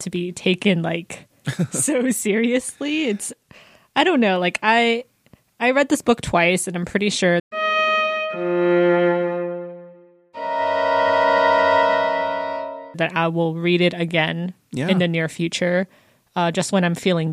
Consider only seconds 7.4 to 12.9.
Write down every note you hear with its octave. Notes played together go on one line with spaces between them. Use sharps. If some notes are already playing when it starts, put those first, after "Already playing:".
D#5
F3
C#4 A#4 B4 D#5 E5 A#5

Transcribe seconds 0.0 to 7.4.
to be taken like so seriously. It's I don't know, like I I read this book twice and I'm pretty sure